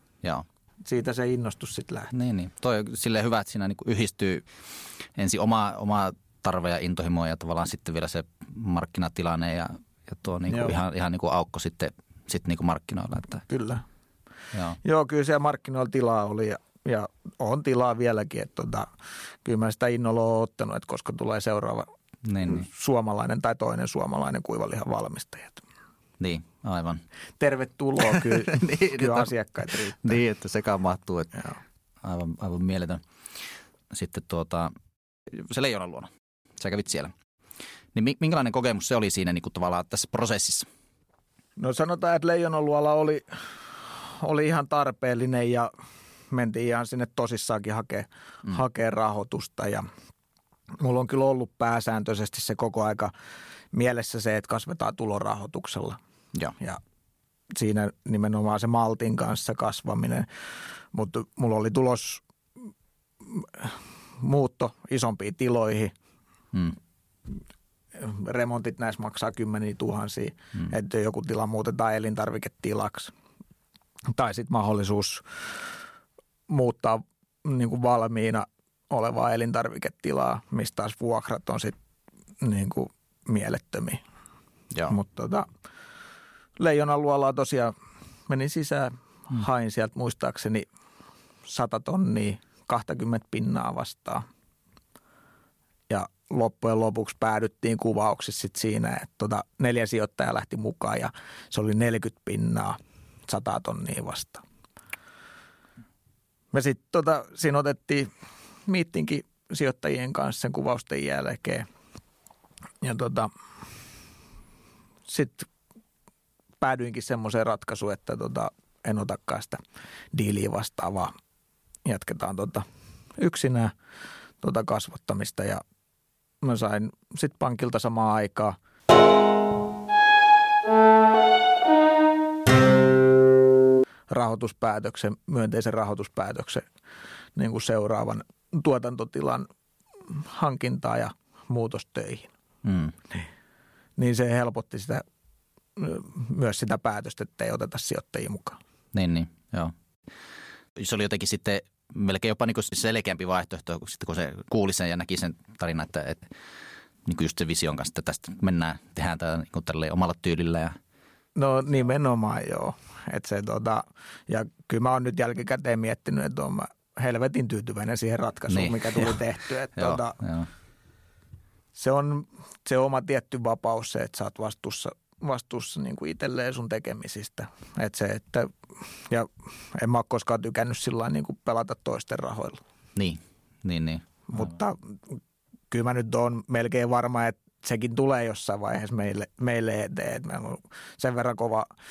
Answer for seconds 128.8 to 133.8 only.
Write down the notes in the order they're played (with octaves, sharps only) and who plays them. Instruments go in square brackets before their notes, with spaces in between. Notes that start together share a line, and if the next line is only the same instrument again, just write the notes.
[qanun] G#3 A#4 F#5 [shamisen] C4 F4 D5 [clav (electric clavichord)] E5
[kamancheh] G#5
A3
F#5
D#4
[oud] C3 C4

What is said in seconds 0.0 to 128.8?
Joo. Siitä se innostus sitten lähtee. Niin, niin. Toi on silleen hyvä, että siinä niinku yhdistyy ensin oma, oma tarve ja intohimo ja tavallaan sitten vielä se markkinatilanne ja, ja tuo niinku ihan, ihan niinku aukko sitten, sitten niinku markkinoilla. Että. Kyllä. Joo. Joo, kyllä siellä markkinoilla tilaa oli ja, ja on tilaa vieläkin. Että tota, kyllä mä sitä innolla olen ottanut, että koska tulee seuraava– niin, niin. suomalainen tai toinen suomalainen kuivalihan valmistaja. Niin, aivan. Tervetuloa, kyllä, niin, kyllä asiakkaita riittää. Niin, että sekä mahtuu, että Joo. aivan, aivan mieletön. Sitten tuota, se leijonan luona, sä kävit siellä. Niin minkälainen kokemus se oli siinä niin kuin tavallaan tässä prosessissa? No sanotaan, että leijonan luola oli, oli ihan tarpeellinen ja mentiin ihan sinne tosissaankin hakea, mm. hakea rahoitusta ja mulla on kyllä ollut pääsääntöisesti se koko aika mielessä se, että kasvetaan tulorahoituksella. Ja, ja siinä nimenomaan se maltin kanssa kasvaminen. Mutta mulla oli tulos muutto isompiin tiloihin. Hmm. Remontit näissä maksaa kymmeniä tuhansia, hmm. että joku tila muutetaan elintarviketilaksi. Tai sitten mahdollisuus muuttaa niin kuin valmiina olevaa elintarviketilaa, mistä taas vuokrat on sitten niin kuin mielettömiä. Mutta tota, Leijonan luolaa tosiaan menin sisään, hmm. hain sieltä muistaakseni 100 tonnia, 20 pinnaa vastaan. Ja loppujen lopuksi päädyttiin kuvauksissa sit siinä, että tota neljä sijoittajaa lähti mukaan ja se oli 40 pinnaa, 100 tonnia vastaan. Me sitten tota, siinä otettiin miittinkin sijoittajien kanssa sen kuvausten jälkeen. Ja tota, sitten päädyinkin semmoiseen ratkaisuun, että tota, en otakaan sitä diiliä vastaan, vaan jatketaan tota yksinään tota kasvattamista. Ja mä sain sitten pankilta samaan aikaan